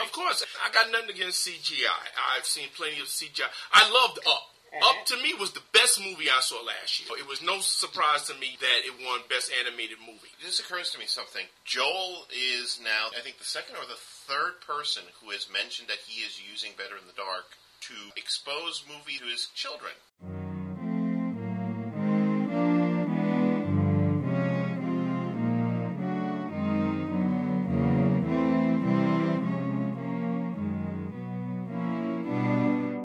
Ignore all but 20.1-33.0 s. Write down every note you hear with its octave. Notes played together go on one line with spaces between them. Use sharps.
F#2 D#3 F#3
F3 A3 C4
A2 F#3 A#3
D#3 G#3 C4
F3 A#3 D4
E3 G#3 B3 D4
G2 D3 F3
C3 F3 G#3 C#4
C3 F3 G#3 C4 F4
A#2 F3 A#3 D#4
C#3 F#3 A3 D4 F#4
F#2 D#3 G#3 C4 D#4
D3 F#3 B3
E2 C#3 F#3 A#3
E3 A3 C4
C3 E3 G3 C4
C3 F3 G#3 C#4
F3 A#3 C#4
F#2 D#3 G#3
B2 F#3 B3
F3 A#3 C#4 E4
B2 G3 B3 D4